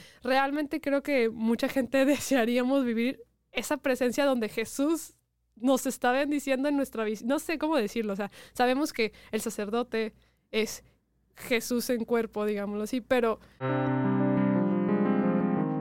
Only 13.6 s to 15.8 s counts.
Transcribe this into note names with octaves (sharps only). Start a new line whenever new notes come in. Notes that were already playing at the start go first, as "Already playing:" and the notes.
Already playing: C3 C4
D4
C3
G3
D4
G3
F3
F3
G#3
C4
F3
C4
D#3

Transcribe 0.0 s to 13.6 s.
realmente creo que mucha gente desearíamos vivir esa presencia donde Jesús nos está bendiciendo en nuestra vida. No sé cómo decirlo. O sea, sabemos que el sacerdote es Jesús en cuerpo, digámoslo así, pero